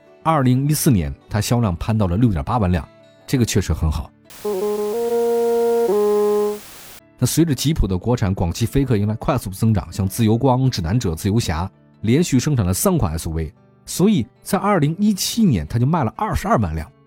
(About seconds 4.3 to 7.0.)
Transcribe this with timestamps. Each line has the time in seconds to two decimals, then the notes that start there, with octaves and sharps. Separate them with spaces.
4.44 G#3
4.54 F#3
4.61 G#3
4.78 G#3
4.93 A#3
5.10 A#3
5.88 F#3
5.93 G#3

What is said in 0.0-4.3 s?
二零一四年它销量攀到了六点八万辆，这个确实很好。